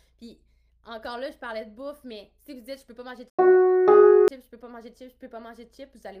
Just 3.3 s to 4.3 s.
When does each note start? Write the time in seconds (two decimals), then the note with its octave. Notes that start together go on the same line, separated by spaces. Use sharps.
3.39 F#4
3.88 G#4